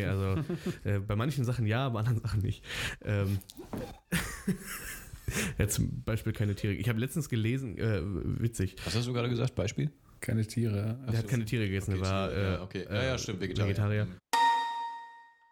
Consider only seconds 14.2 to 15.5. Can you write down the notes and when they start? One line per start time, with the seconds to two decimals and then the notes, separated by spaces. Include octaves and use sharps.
14.33 A#5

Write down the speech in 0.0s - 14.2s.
Also äh, bei manchen Sachen ja, bei anderen Sachen nicht. Ähm, ja, zum Beispiel keine Tiere. Ich habe letztens gelesen, äh, witzig, Was hast du gerade gesagt? Beispiel? keine Tiere. der hat keine Tiere gegessen, Okay, der war Tiere, äh, ja, okay. Ja, ja, stimmt, Vegetarier. Vegetarier Mhm.